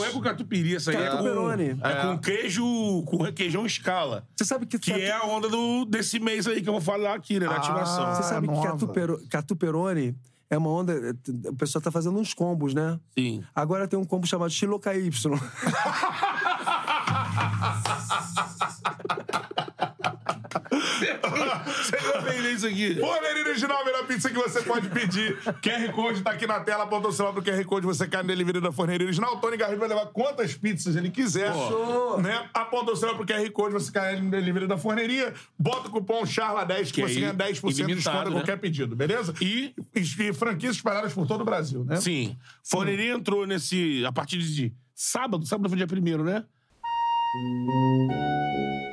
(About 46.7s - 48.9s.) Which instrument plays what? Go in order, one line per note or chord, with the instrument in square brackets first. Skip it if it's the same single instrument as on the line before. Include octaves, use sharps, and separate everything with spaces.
[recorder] A#5
[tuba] B2
[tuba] C3 [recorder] A#5
[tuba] D2 [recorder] F#5
[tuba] C#2